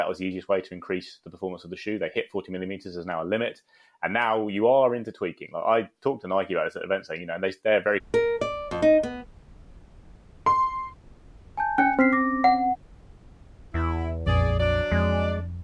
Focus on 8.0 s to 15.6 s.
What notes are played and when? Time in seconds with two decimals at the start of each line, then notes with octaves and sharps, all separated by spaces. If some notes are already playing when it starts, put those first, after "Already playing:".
8.14 A#4
8.41 D5
8.71 F2
8.82 D#4
9.03 B3
10.46 C6
11.57 G#5 A5 G6
11.78 C#4 G5 G#5 C#7
11.99 C4 F6 B6 C7
12.12 D6 A#6
12.44 F#5
13.74 E2 E4
14.27 A#1 F2 G#4 D5
14.59 F#3 D4 D5
14.91 F2 G#3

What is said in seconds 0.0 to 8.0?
That was the easiest way to increase the performance of the shoe. They hit 40 millimeters as now a limit. And now you are into tweaking. Like I talked to Nike about this at events, saying, you know, they, they're very